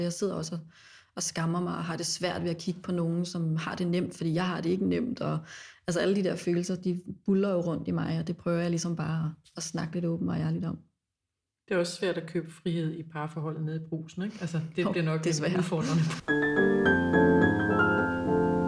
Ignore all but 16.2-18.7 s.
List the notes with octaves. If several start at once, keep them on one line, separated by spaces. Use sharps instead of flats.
D3 G#6
A6
G3 A#3 G#6
F2 G6
D3 F3 A3 C#4 G#6
G#2 G#6
G6
F3 G#3 E6
F6
F2 F6
D3 F3 A3